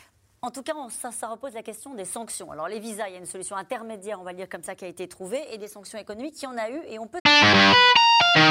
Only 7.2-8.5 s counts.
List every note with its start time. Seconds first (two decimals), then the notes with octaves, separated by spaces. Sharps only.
7.26 D4
7.42 G#2
7.54 G2
7.72 B4
7.96 A#5
8.21 F5
8.36 D#3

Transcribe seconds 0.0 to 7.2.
En tout cas, ça, repose la question des sanctions. Alors les visas, il y a une solution intermédiaire, on va le dire comme ça, qui a été trouvée, et des sanctions économiques, y en a eu, et on peut